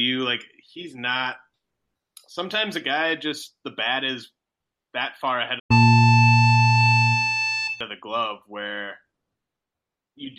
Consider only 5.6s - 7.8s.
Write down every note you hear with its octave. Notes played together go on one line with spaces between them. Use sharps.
A#2 A5